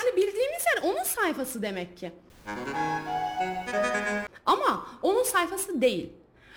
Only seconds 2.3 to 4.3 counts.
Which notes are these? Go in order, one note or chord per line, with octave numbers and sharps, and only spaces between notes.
G#2
B2
C#3
D#3 G#5
F#5
F#3
B3
G#3 D#5
B3
G#3
G#3